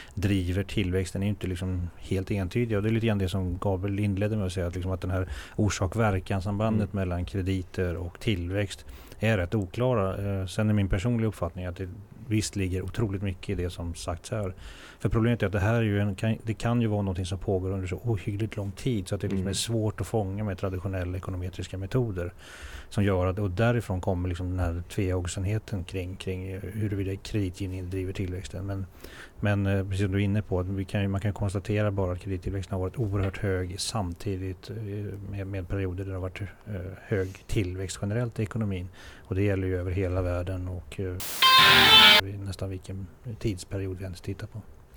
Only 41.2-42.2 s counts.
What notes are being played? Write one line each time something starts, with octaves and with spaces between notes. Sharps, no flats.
C5
D#2 G3
D#2
A4
G#3